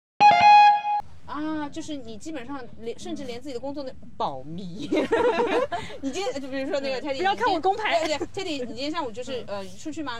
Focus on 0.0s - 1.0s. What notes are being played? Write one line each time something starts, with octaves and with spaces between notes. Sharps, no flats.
G#5
F5
G#5